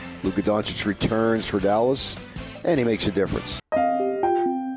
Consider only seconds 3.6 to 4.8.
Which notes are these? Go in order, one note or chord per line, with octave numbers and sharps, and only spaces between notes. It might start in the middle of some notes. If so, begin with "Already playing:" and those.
D#5
C4 F5
G4
F4 G5
C4